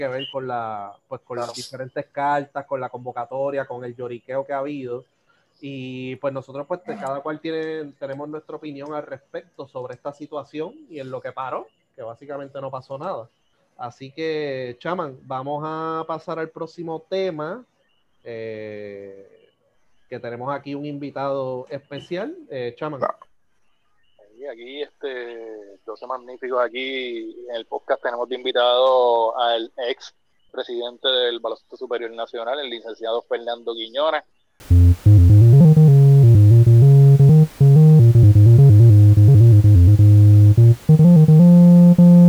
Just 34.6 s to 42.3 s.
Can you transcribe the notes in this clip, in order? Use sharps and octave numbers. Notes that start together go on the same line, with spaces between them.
F2
G#2
F2
G#2
A#2
C#3
F3
D#3
D#3
C#3
A#2
G#2
A#2
A#2
C#3
C#3
D#3
C#3
D#3
A#2
A#2
G#2
G#2
A#2
C#3
G#2
A#2
G#2
G#2
C#3
G#2
A#2
G#2
G#2
F2
G#2
G#2
A#2
D#3
D#3
F3
D#3
D#3
F3
F3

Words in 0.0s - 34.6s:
que ver con la, pues con las diferentes cartas, con la convocatoria, con el lloriqueo que ha habido. Y pues nosotros, pues cada cual tiene, tenemos nuestra opinión al respecto sobre esta situación y en lo que paró, que básicamente no pasó nada. Así que, Chaman, vamos a pasar al próximo tema, eh, que tenemos aquí un invitado especial. Eh, Chaman. aquí, este, José Magníficos, aquí en el podcast tenemos de invitado al ex presidente del Baloncesto Superior Nacional, el licenciado Fernando Quiñones